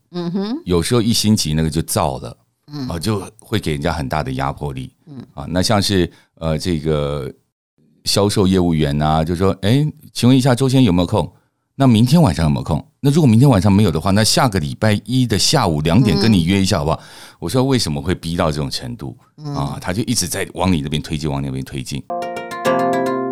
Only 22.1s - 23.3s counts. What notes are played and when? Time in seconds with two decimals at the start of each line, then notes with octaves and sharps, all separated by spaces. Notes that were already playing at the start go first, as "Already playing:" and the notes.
Already playing: F3 A#3 C5
22.22 A#4
22.36 A#4
22.51 F4
22.65 C3 F3 A#3 E4
22.79 F4
22.93 E4
23.06 F4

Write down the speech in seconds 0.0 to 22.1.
嗯哼，有时候一心急，那个就燥了，嗯，啊，就会给人家很大的压迫力。嗯，啊，那像是呃这个销售业务员啊，就说，哎，请问一下周先生有没有空？那明天晚上有没有空？那如果明天晚上没有的话，那下个礼拜一的下午两点跟你约一下好不好？嗯、我说为什么会逼到这种程度、嗯、啊？他就一直在往你这边推进，往那边推进。